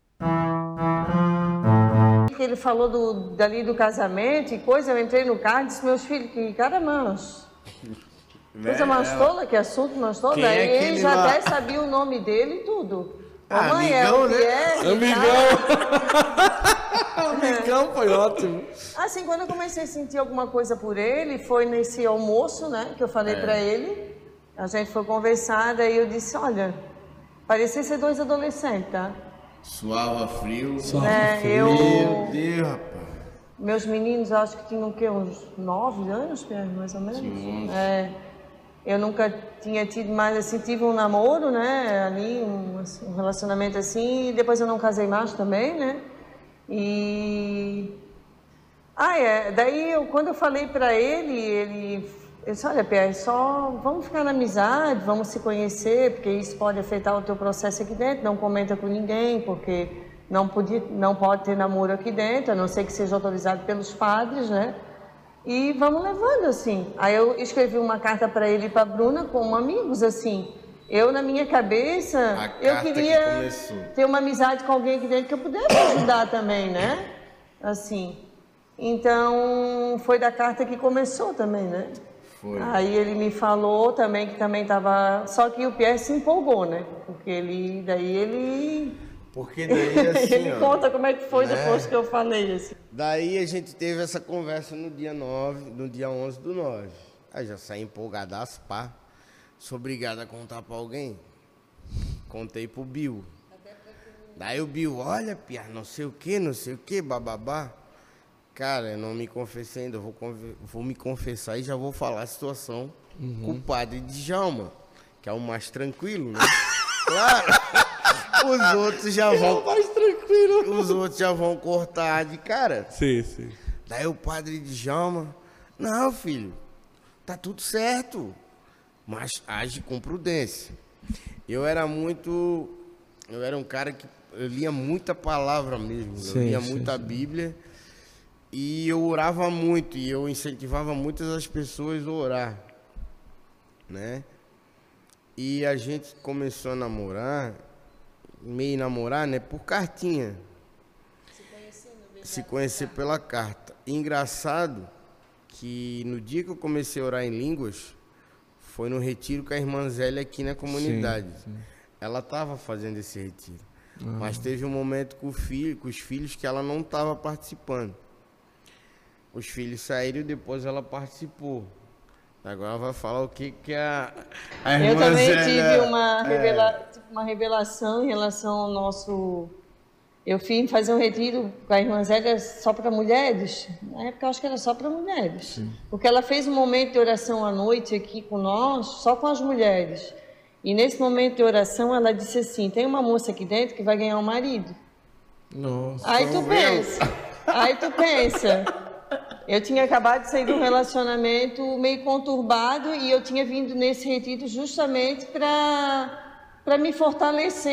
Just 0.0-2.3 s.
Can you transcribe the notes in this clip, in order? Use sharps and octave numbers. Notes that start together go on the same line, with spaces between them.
E3
E3
F3
A2
A2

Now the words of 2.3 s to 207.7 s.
que ele falou do, dali do casamento e coisa, eu entrei no carro e disse, meus filhos, que cara manso. Coisa mais tola, que assunto mais tola. Quem Daí é ele aquele já lá? até sabia o nome dele e tudo. Ah, Mamãe, é amigão, né? Pierre. Amigão foi ótimo. Assim, quando eu comecei a sentir alguma coisa por ele, foi nesse almoço, né, que eu falei pra ele. A gente foi conversar, daí eu disse, olha, parecia ser dois adolescentes, tá? Suava frio. Suava né? frio. Eu, Meu Deus, rapaz. meus meninos, acho que tinham o quê? Uns nove anos, mais ou menos? Sim. É, eu nunca tinha tido mais assim, tive um namoro, né? Ali, um, assim, um relacionamento assim, e depois eu não casei mais também, né? E. Ah, é. Daí, eu, quando eu falei pra ele, ele. Eu disse, olha, Pierre, só vamos ficar na amizade, vamos se conhecer, porque isso pode afetar o teu processo aqui dentro, não comenta com ninguém, porque não, podia, não pode ter namoro aqui dentro, a não ser que seja autorizado pelos padres, né? E vamos levando assim. Aí eu escrevi uma carta para ele e para Bruna como amigos assim. Eu na minha cabeça, A eu que queria começou. ter uma amizade com alguém aqui dentro que eu pudesse ajudar também, né? Assim. Então, foi da carta que começou também, né? Foi. Aí ele me falou também que também estava. Só que o Pierre se empolgou, né? Porque ele. Daí ele. Porque daí assim, ele ó, conta como é que foi né? depois que eu falei, assim. Daí a gente teve essa conversa no dia 9, no dia 11 do 9. Aí já saí empolgadaço, pá. Sou obrigado a contar pra alguém. Contei pro Bill. Daí o Bill, olha, Pia, não sei o que, não sei o que, bababá. Cara, eu não me confessei ainda, eu vou, vou me confessar e já vou falar a situação com o padre Djalma, que é o mais tranquilo, né? claro. Os outros já vão. Mais tranquilo. Os outros já vão cortar de cara. Sim, sim. Daí o padre Djalma, não, filho, tá tudo certo, mas age com prudência. Eu era muito, eu era um cara que eu lia muita palavra mesmo, eu Sim, lia sim, muita sim. Bíblia e eu orava muito e eu incentivava muitas as pessoas a orar, né? E a gente começou a namorar, meio namorar, né, por cartinha se conhecer pela carta. Engraçado que no dia que eu comecei a orar em línguas, foi no retiro com a irmã Zélia aqui na comunidade. sim. Ela estava fazendo esse retiro. Mas teve um momento com, o filho, com os filhos que ela não estava participando. Os filhos saíram e depois ela participou. Agora ela vai falar o que, que a, a Eu também tive uma, é, revela- tive uma revelação em relação ao nosso. Eu fui fazer um retiro com a irmã Zélia só para mulheres. Na época eu acho que era só para mulheres. Porque ela fez um momento de oração à noite aqui com nós, só com as mulheres. E nesse momento de oração ela disse assim: tem uma moça aqui dentro que vai ganhar um marido. Nossa. Aí tu pensa, aí tu pensa. Eu tinha acabado de sair de um relacionamento meio conturbado e eu tinha vindo nesse retiro justamente para para me fortalecer